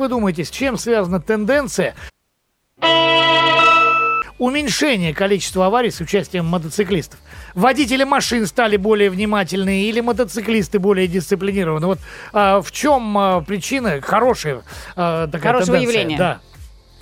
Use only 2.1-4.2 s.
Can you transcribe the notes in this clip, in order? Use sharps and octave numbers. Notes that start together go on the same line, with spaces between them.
C#3 E4 A#4 E5
E6 E7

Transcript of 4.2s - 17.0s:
уменьшения количества аварий с участием мотоциклистов? Водители машин стали более внимательные или мотоциклисты более дисциплинированы? Вот а, в чем а, причина хорошая а, такая Хорошего тенденция? явления. Да.